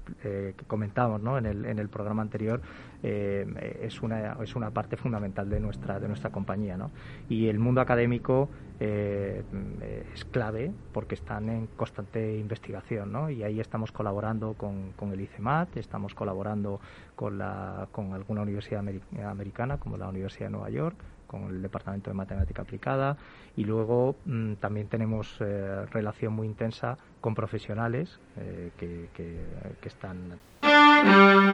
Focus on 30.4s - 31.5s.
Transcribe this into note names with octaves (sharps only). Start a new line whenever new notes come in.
D4
G3